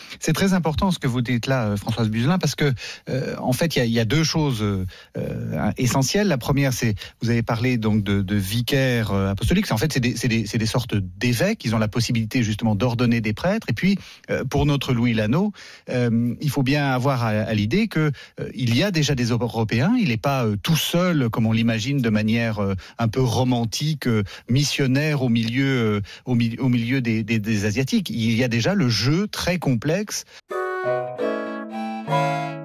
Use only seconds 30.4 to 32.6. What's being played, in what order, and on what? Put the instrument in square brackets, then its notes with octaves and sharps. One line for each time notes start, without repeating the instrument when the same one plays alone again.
[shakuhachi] F#4 [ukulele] G#4 B4 D5
[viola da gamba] C3 [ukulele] B4 D#5 F#5
[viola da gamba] A3 E4 [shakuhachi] C#4 [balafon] A4 B4 [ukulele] D5 D#5
[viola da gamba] A3 E4 [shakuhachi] G5
[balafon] D#3 C#5 [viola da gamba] C#4 E4 [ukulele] D5 F#5 B5 [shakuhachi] F5